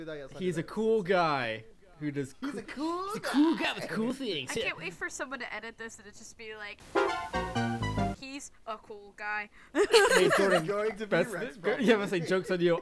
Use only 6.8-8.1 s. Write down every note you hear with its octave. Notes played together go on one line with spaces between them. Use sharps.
E4 F4 G4 G#4 A#4 C5
F5 F#5 A5 C6
A#1 F#4 C5 A#5
A#2 A#3 G5 F#6
G#1 B5
G#1 G3 F5